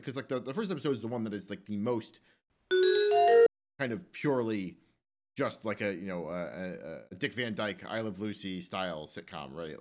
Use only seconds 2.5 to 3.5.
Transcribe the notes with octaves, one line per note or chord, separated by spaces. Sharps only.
F#4
G#4
G#4
F5
A#4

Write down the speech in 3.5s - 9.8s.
kind of purely just like a you know a, a, a Dick Van Dyke I Love Lucy style sitcom, right?